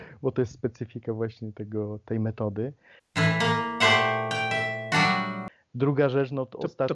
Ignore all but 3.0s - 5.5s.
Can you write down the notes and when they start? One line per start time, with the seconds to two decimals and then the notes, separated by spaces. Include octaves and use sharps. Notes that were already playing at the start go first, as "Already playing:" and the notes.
3.16 A2 E3 E4
3.40 A#3
3.80 A#2 A3 G4 C5 E5 F#5
4.31 G5
4.51 E5
4.92 F#3 G3 D4 F#4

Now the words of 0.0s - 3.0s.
bo to jest specyfika właśnie tego, tej metody.